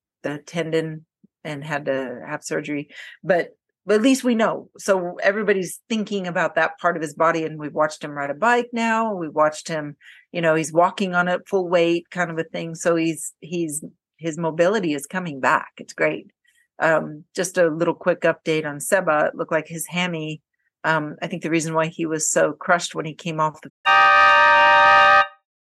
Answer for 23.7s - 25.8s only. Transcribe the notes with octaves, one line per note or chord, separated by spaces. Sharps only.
D5 G5 A#5 D#6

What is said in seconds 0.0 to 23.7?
the tendon and had to have surgery. But, but at least we know. So everybody's thinking about that part of his body and we've watched him ride a bike now. We've watched him you know he's walking on it full weight kind of a thing so he's he's his mobility is coming back it's great um just a little quick update on seba. It looked like his hammy um i think the reason why he was so crushed when he came off the